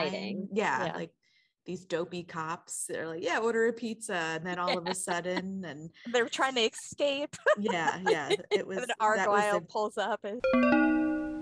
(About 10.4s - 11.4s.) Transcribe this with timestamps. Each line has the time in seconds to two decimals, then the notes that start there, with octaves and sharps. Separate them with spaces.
10.44 C5
10.53 B3
10.63 D5
10.72 D#4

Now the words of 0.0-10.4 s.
exciting. Yeah, Yeah. like these dopey cops. They're like, yeah, order a pizza, and then all of a sudden, and They're trying to escape, yeah, yeah, it was and then that was Argyle a pulls up and